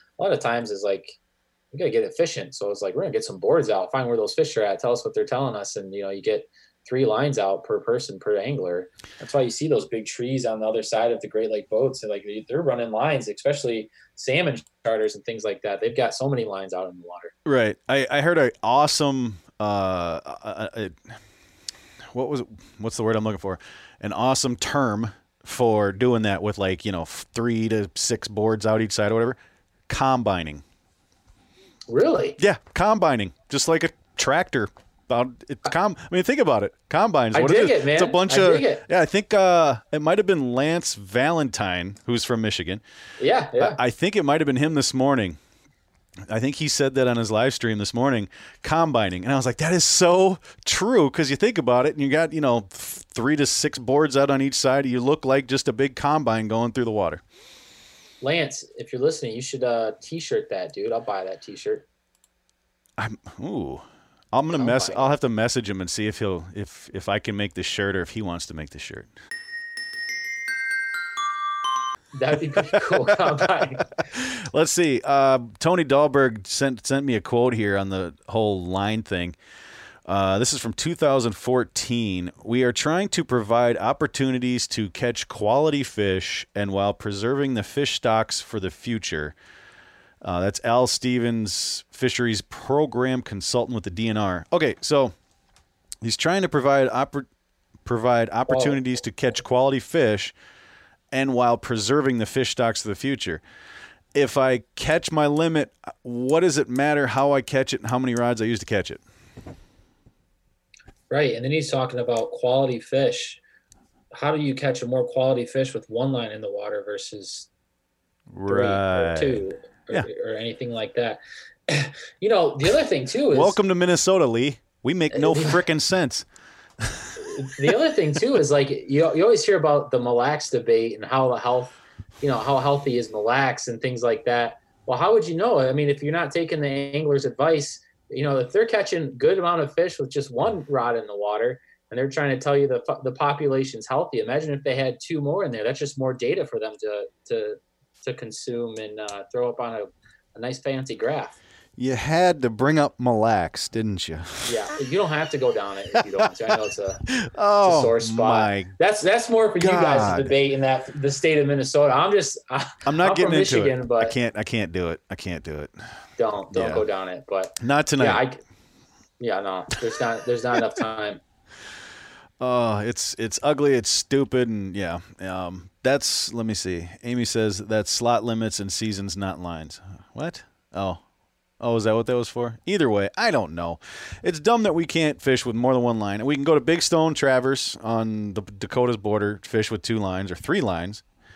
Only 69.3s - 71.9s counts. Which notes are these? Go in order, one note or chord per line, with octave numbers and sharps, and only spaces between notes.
A#6
A#6
A#6
C7
C7
G6
G6
F6
D6
C6
C6